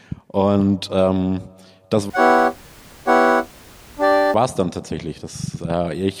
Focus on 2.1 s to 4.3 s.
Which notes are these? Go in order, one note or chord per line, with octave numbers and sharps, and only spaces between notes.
B3 E4 G4 C#5 F#5
B3 E4 G4 C#5 F#5
D4 G4 D5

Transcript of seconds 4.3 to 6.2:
war's dann tatsächlich. Das, äh, ich